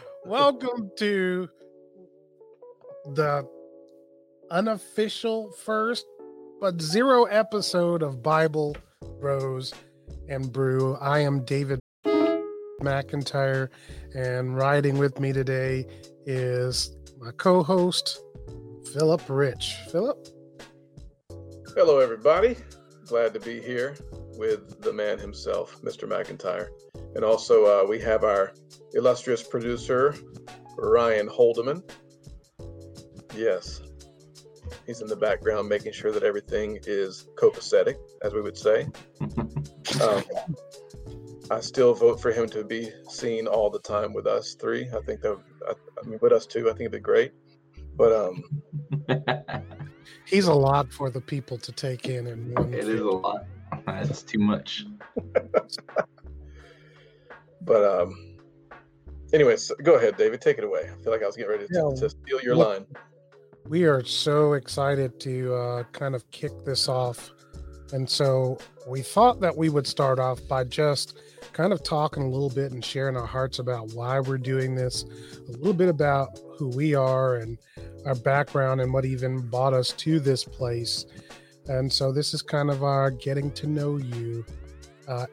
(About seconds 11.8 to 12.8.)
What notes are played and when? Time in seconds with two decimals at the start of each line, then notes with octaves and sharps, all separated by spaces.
12.05 E4 G#4
12.13 D#4
12.20 E4